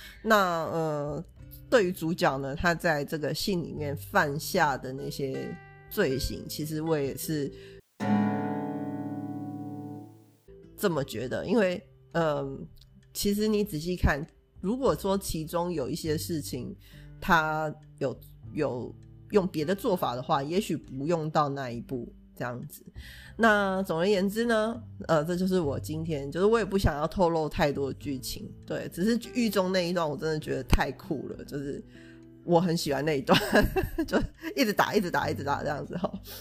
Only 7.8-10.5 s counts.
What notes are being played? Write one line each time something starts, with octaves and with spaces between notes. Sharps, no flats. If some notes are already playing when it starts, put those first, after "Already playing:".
A2 D3 E3 G#3 B3 C#4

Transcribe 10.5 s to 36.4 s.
这么觉得，因为嗯，其实你仔细看。如果说其中有一些事情，他有有用别的做法的话，也许不用到那一步这样子。那总而言之呢，呃，这就是我今天，就是我也不想要透露太多剧情，对，只是狱中那一段我真的觉得太酷了，就是我很喜欢那一段，就一直打，一直打，一直打这样子哈。